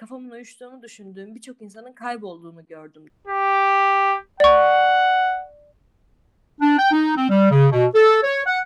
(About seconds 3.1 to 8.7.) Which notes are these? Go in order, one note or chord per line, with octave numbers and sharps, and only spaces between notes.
G4
D5 F#5 C#6
D4
G5
D#4
C4
G3
C#3
B2
A4
C#5
F#5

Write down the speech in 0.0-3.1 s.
kafamın uyuştuğunu düşündüğüm birçok insanın kaybolduğunu gördüm